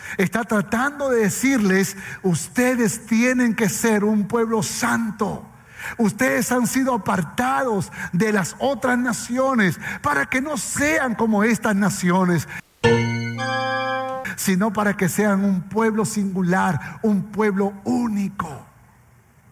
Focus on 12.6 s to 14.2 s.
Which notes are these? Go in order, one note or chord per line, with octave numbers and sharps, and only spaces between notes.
A#2 A#4 A5 F#6 C7 C#7
C4 D6 G6 G#6